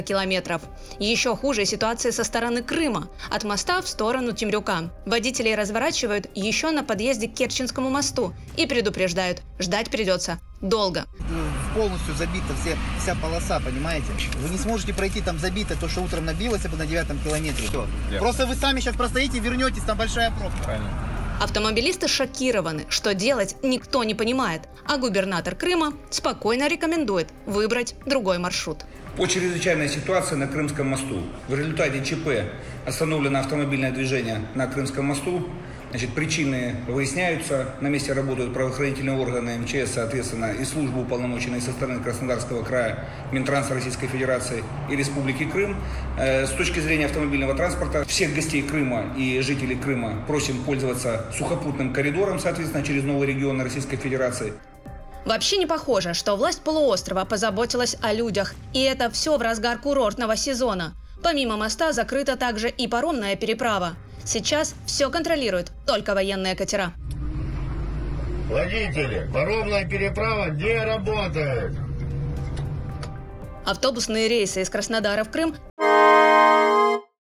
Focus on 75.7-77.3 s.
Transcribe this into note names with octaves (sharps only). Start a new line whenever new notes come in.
A#3 D#4 G#4 C6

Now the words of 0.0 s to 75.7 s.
километров. Еще хуже ситуация со стороны Крыма, от моста в сторону Темрюка. Водителей разворачивают еще на подъезде к Керченскому мосту и предупреждают, ждать придется долго. Полностью забита все, вся полоса, понимаете? Вы не сможете пройти там забито то, что утром набилось бы на девятом километре. Все. Просто вы сами сейчас простоите, вернетесь, там большая пробка. Правильно. Автомобилисты шокированы, что делать никто не понимает, а губернатор Крыма спокойно рекомендует выбрать другой маршрут. По чрезвычайной ситуации на Крымском мосту. В результате ЧП остановлено автомобильное движение на Крымском мосту. Значит, причины выясняются. На месте работают правоохранительные органы МЧС, соответственно, и службы уполномоченные со стороны Краснодарского края, Минтранс Российской Федерации и Республики Крым. Э, С точки зрения автомобильного транспорта, всех гостей Крыма и жителей Крыма просим пользоваться сухопутным коридором, соответственно, через новый регион Российской Федерации. Вообще не похоже, что власть полуострова позаботилась о людях, и это все в разгар курортного сезона. Помимо моста закрыта также и паромная переправа. Сейчас все контролируют только военные катера. Водители, паромная переправа не работает. Автобусные рейсы из Краснодара в Крым